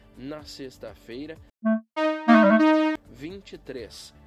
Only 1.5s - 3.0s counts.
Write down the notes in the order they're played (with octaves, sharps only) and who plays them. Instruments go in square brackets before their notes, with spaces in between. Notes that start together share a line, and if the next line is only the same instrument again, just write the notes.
[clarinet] A3
[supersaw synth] D#4
[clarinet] A#3 [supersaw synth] D#4
[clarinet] A3
G3
A3
[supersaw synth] D#4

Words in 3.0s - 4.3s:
23.